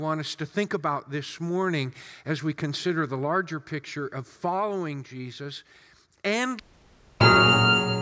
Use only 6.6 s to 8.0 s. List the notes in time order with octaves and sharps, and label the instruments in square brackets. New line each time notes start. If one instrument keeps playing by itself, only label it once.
[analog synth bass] A#2 [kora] F#3 C#4 G#4 [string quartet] F6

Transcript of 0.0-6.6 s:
want us to think about this morning as we consider the larger picture of following Jesus and